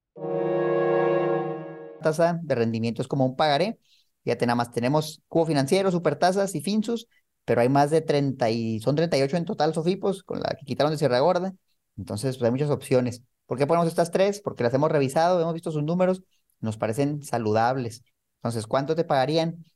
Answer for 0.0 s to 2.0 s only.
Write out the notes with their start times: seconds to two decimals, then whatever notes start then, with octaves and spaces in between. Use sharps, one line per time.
0.18 D#3 E3 F#3 F4 A#4 C#5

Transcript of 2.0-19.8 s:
tasa de rendimiento, es como un pagaré. Fíjate, nada más tenemos cubo financiero, supertasas y finsus, pero hay más de 30 y son 38 en total Sofipos, con la que quitaron de Sierra Gorda. Entonces, pues hay muchas opciones. ¿Por qué ponemos estas tres? Porque las hemos revisado, hemos visto sus números, nos parecen saludables. Entonces, ¿cuánto te pagarían?